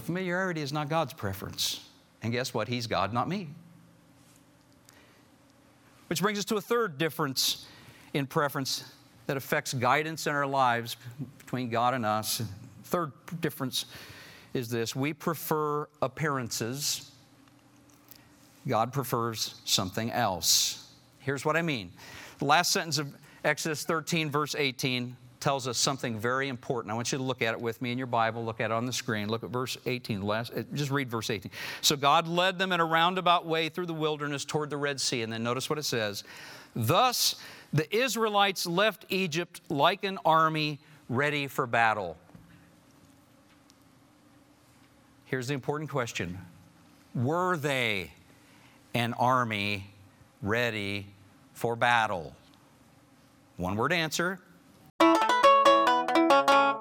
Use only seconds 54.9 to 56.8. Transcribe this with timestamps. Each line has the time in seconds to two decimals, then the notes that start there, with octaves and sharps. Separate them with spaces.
55.00 A3 E4
55.15 A4
55.21 A3
55.29 B4
55.43 A3 C#5
55.65 E3 C#5
55.87 B3 B4
56.08 B3
56.15 E4
56.30 C#3 C#4
56.48 A3 C#4